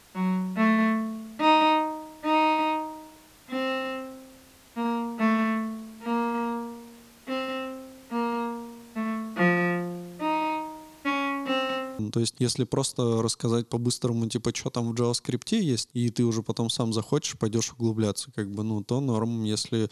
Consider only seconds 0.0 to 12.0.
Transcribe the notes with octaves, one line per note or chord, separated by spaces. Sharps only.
F#3
A3
D#4
D#4
C4
A#3
A3
A#3
C4
A#3
A3
F3
D#4
C#4
C4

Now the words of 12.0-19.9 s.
Ну, то есть, если просто рассказать по-быстрому, типа, что там в JavaScript есть, и ты уже потом сам захочешь, пойдешь углубляться, как бы, ну, то норм, если...